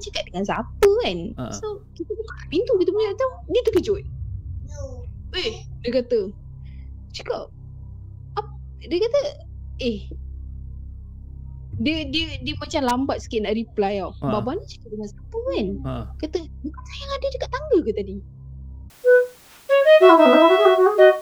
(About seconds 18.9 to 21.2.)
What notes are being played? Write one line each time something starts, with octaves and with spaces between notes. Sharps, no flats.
B4
C#5
D#5
F#4 E5
E4
D#4 E5
B3
D#4
E4
F#4
G#4
F#4
F#4
G#4
F#4 D#5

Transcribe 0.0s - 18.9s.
cakap dengan siapa kan Ha. So kita buka pintu kita punya tahu Dia terkejut Eh dia kata Cakap apa? Dia kata Eh dia, dia dia macam lambat sikit nak reply tau. Ha. Baba ni cakap dengan siapa kan? Ha. Kata, bukan saya yang ada dekat tangga ke tadi?